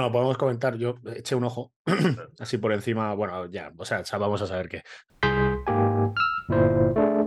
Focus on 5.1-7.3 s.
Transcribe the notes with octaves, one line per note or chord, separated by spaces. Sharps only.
C2 G#4 C6 G6 B6
G#2 A#3 G4 G#5
E6 F6
G1 A#2 E4 C5
A3 D4 G#4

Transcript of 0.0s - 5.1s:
Bueno, podemos comentar, yo eché un ojo así por encima, bueno, ya, o sea, ya vamos a saber que